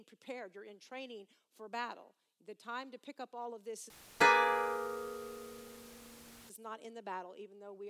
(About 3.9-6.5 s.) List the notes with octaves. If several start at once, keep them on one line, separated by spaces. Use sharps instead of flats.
A#3 G#4 B4 D5 G#5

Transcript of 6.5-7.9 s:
is not in the battle, even though we